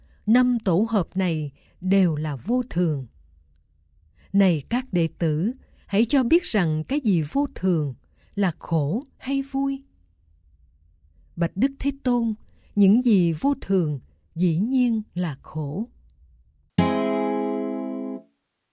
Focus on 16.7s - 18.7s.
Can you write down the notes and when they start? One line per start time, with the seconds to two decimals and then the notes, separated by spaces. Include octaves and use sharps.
16.78 G#3 C4 E4 G#4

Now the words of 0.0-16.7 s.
năm tổ hợp này đều là vô thường. Này các đệ tử, hãy cho biết rằng cái gì vô thường là khổ hay vui? Bạch Đức Thế Tôn, những gì vô thường dĩ nhiên là khổ.